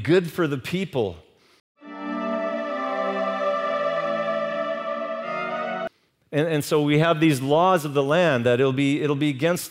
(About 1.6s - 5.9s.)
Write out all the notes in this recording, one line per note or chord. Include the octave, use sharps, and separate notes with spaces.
G3 A#3 D4 D5 E5
G3 C4
E3 A3 C4
F#3 A#3 D4
D#3 F#3 A#3 D#5 F5
E5 F#5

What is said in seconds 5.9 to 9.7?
And, and so we have these laws of the land that it'll be, it'll be against